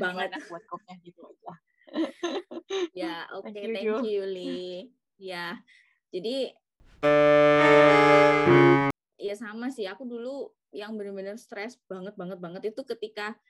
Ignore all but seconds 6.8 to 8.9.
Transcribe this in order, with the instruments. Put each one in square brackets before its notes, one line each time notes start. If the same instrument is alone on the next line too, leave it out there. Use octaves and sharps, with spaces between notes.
[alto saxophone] D3 [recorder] D5
[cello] D#4 A4
G#4
[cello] C#3 [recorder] F4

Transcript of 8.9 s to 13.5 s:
ya sama sih aku dulu yang benar-benar stres banget banget banget itu ketika